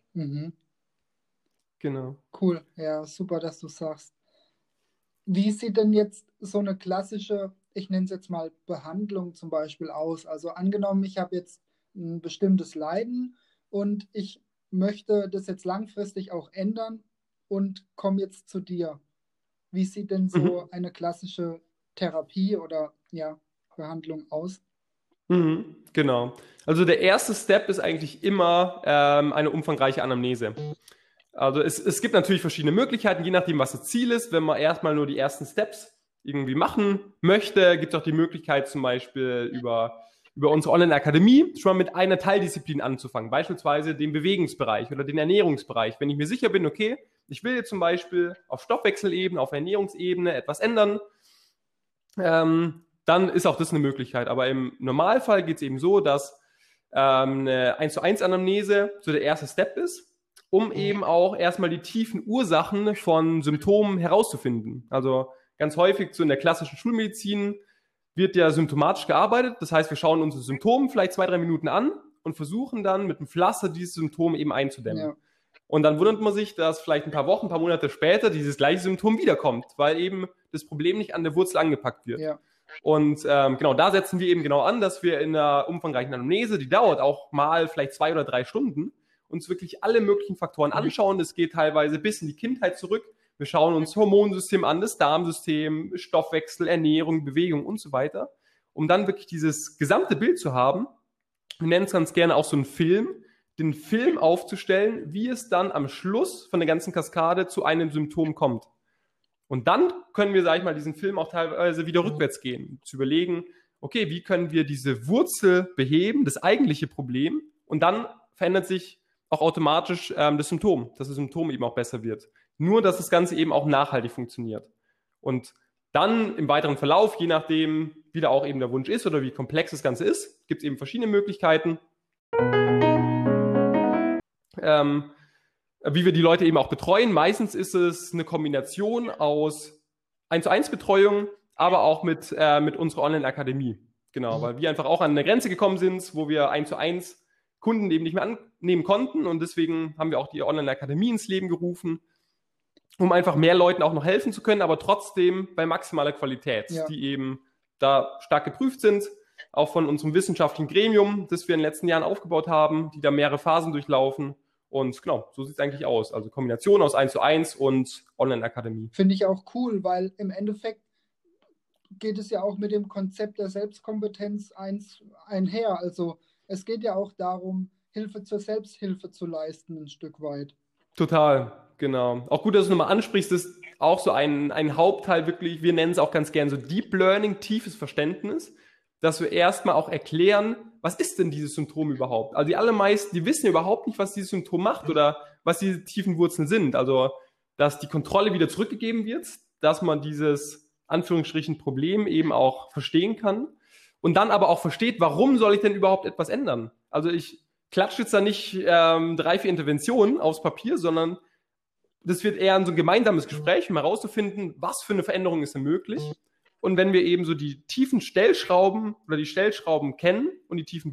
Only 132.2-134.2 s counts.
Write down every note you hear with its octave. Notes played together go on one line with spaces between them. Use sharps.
A#4
B2 B4
G#4
B2 G#4
D#4
B2 D#4
G#3 C#4
B3 C#4
D#4
B3
E4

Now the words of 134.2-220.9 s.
ähm, wie wir die Leute eben auch betreuen. Meistens ist es eine Kombination aus 1 zu 1 Betreuung, aber auch mit, äh, mit unserer Online-Akademie. Genau, mhm. weil wir einfach auch an eine Grenze gekommen sind, wo wir 1 zu 1 Kunden eben nicht mehr annehmen konnten und deswegen haben wir auch die Online-Akademie ins Leben gerufen, um einfach mehr Leuten auch noch helfen zu können, aber trotzdem bei maximaler Qualität, ja. die eben da stark geprüft sind, auch von unserem wissenschaftlichen Gremium, das wir in den letzten Jahren aufgebaut haben, die da mehrere Phasen durchlaufen. Und genau, so sieht es eigentlich aus. Also Kombination aus 1 zu 1 und Online-Akademie. Finde ich auch cool, weil im Endeffekt geht es ja auch mit dem Konzept der Selbstkompetenz eins einher. Also es geht ja auch darum, Hilfe zur Selbsthilfe zu leisten, ein Stück weit. Total, genau. Auch gut, dass du nochmal ansprichst, das ist auch so ein, ein Hauptteil wirklich, wir nennen es auch ganz gern so Deep Learning, tiefes Verständnis, dass wir erstmal auch erklären, was ist denn dieses Symptom überhaupt? Also die allermeisten, die wissen überhaupt nicht, was dieses Symptom macht oder was diese tiefen Wurzeln sind. Also, dass die Kontrolle wieder zurückgegeben wird, dass man dieses Anführungsstrichen Problem eben auch verstehen kann und dann aber auch versteht, warum soll ich denn überhaupt etwas ändern? Also ich klatsche jetzt da nicht ähm, drei, vier Interventionen aufs Papier, sondern das wird eher ein so ein gemeinsames Gespräch, um herauszufinden, was für eine Veränderung ist denn möglich. Und wenn wir eben so die tiefen Stellschrauben oder die Stellschrauben kennen und die tiefen